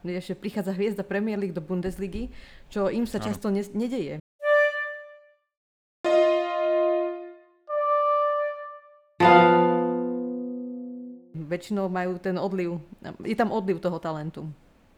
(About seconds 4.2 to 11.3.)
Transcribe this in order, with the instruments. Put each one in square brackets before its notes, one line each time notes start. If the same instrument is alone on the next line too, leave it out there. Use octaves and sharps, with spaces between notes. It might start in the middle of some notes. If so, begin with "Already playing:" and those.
[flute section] D5
[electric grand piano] F4 D#5
[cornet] D5
[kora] F3 B3 F5